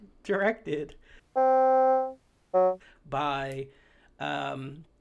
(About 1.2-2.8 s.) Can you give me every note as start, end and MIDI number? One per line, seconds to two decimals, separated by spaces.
1.36 2.09 60
2.54 2.69 54